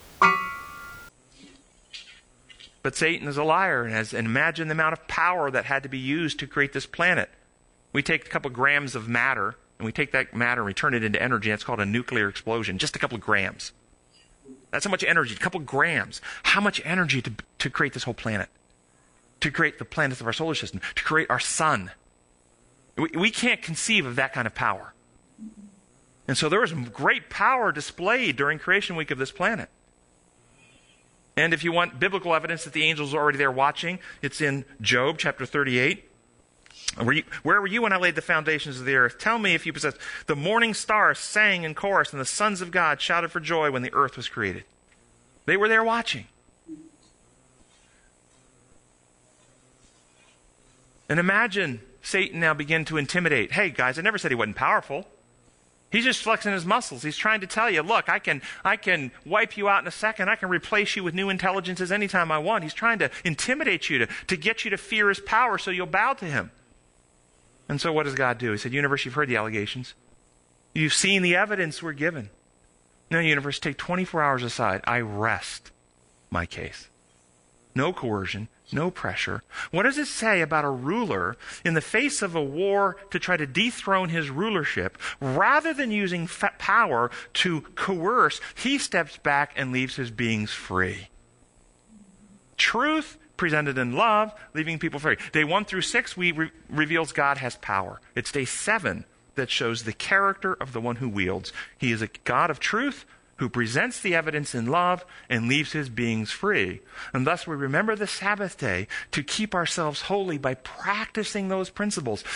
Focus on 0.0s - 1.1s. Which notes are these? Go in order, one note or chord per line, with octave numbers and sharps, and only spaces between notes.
C#6 D6 F6 B6 C#7 D#7